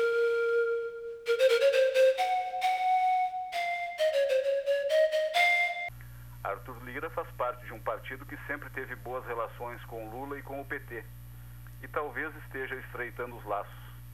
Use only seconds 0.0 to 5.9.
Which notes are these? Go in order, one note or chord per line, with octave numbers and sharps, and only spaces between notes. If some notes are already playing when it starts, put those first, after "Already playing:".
Already playing: A#4
A#4
C5
A#4
C#5
C5
C5
F#5
F#5
F5
D#5
C#5
C5
C#5
C#5
D#5
D#5
F5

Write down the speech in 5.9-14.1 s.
Arthur Lira faz parte de um partido que sempre teve boas relações com Lula e com o PT, e talvez esteja estreitando os laços,